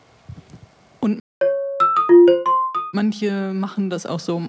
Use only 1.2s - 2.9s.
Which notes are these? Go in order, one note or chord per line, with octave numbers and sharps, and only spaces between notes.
C#5
E6
D#6
F4
C5
C6
D#6